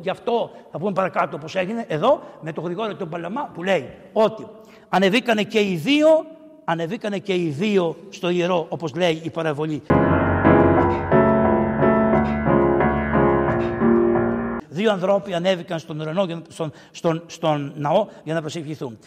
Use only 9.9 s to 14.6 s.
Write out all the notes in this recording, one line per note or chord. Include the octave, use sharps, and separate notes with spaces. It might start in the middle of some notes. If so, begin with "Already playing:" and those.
Already playing: F#1 F2 C#3 E3 G#3
F#1
F2 C#3 E3 G#3
C#2
C#3 F#3 A3
C#2
C#3 F#3 A3
D2
C#3 F3 G#3
D2
C#3 F3 G#3
A#1
A#2 G3
A#1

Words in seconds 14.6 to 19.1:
Δύο ανθρώποι ανέβηκαν στον ουρανό, στον, στον, στον ναό για να προσευχηθούν.